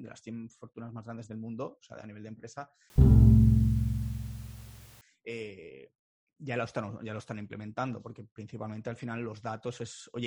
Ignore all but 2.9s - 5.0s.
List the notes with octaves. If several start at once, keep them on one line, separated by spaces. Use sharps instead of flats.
C2 A2